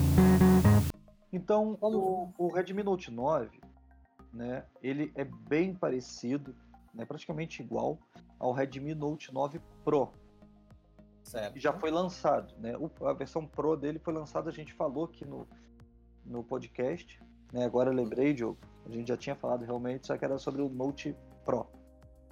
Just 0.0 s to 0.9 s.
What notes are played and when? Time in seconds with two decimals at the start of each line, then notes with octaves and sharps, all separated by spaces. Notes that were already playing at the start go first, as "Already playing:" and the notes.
Already playing: E2 C#3
0.18 F#3
0.41 F#3
0.64 G#2 G#3